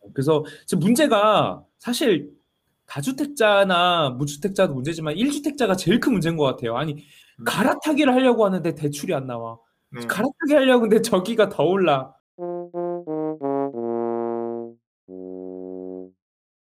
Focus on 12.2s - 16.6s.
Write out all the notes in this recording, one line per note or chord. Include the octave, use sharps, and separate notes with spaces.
F3
F3
D#3
C#3
A#2
F#2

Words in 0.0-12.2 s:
그래서 지금 문제가 사실 다주택자나 무주택자도 문제지만 1주택자가 제일 큰 문제인 것 같아요. 아니 음. 갈아타기를 하려고 하는데 대출이 안 나와. 네. 갈아타기 하려고 하는데 저기가 더 올라.